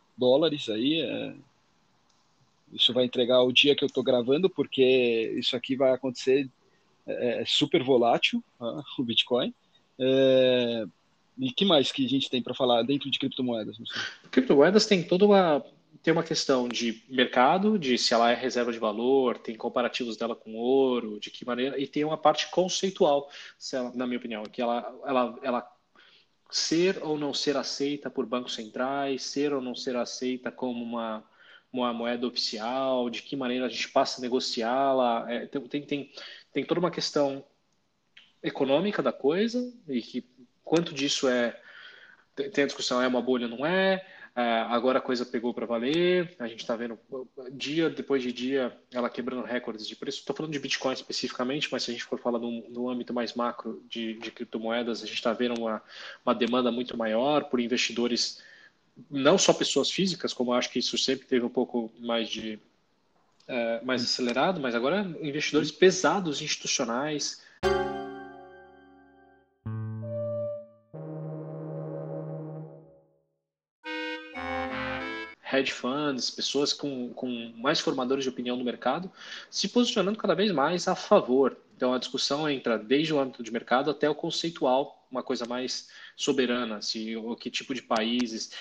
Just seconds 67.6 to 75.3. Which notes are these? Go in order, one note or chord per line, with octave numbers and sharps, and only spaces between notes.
C#2 C#4 F#4 G4 F5 G6
A2
D5
C#2 D#3
D#4 B4
E2 C4 F#5
D2 B2 A3
E4 A4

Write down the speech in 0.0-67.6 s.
dólares aí, é, isso vai entregar o dia que eu estou gravando, porque isso aqui vai acontecer é, é super volátil, ah, o Bitcoin. É, e que mais que a gente tem para falar dentro de criptomoedas? Criptomoedas tem toda uma tem uma questão de mercado, de se ela é reserva de valor, tem comparativos dela com ouro, de que maneira, e tem uma parte conceitual, ela, na minha opinião, que ela, ela, ela ser ou não ser aceita por bancos centrais, ser ou não ser aceita como uma, uma moeda oficial, de que maneira a gente passa a negociá-la, é, tem, tem, tem toda uma questão econômica da coisa e que quanto disso é tem a discussão é uma bolha não é é, agora a coisa pegou para valer, a gente está vendo dia depois de dia ela quebrando recordes de preço. Estou falando de Bitcoin especificamente, mas se a gente for falar no âmbito mais macro de, de criptomoedas, a gente está vendo uma, uma demanda muito maior por investidores, não só pessoas físicas, como acho que isso sempre teve um pouco mais de é, mais acelerado, mas agora investidores pesados institucionais